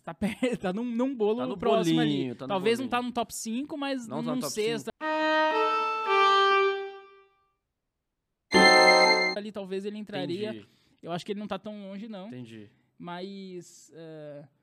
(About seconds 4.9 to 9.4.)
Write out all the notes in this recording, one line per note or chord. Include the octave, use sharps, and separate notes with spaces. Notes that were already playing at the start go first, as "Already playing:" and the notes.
D#4
A4
G4
F#3 C4 D#4 A4 A6 C7 G7